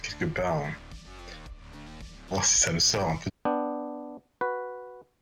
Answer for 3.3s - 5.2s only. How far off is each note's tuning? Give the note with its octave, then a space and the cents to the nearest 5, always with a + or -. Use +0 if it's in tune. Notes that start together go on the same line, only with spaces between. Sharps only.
B3 +0 D4 +0 G5 +10
F#4 +0 B4 +0